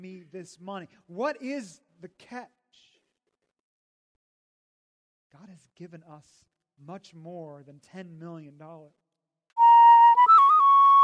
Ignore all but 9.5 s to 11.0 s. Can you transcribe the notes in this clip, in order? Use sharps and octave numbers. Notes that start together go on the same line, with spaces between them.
A#5
B5
E6
C#6
D#6
C#6